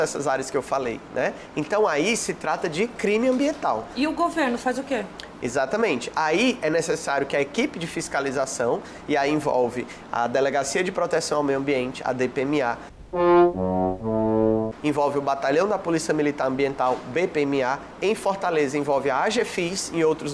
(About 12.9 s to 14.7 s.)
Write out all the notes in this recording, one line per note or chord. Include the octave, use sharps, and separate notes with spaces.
F3
F#2
A2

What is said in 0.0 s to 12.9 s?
essas áreas que eu falei, né? Então aí se trata de crime ambiental. E o governo faz o quê? Exatamente. Aí é necessário que a equipe de fiscalização, e aí envolve a Delegacia de Proteção ao Meio Ambiente, a DPMA,